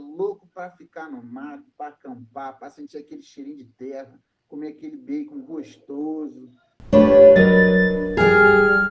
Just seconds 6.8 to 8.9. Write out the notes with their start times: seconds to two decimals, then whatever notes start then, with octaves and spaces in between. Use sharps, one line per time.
6.93 A3 D4 F4 G4 B4 C#5
7.36 F#3 A#4 D#5 A6
8.17 G3 G#4 F6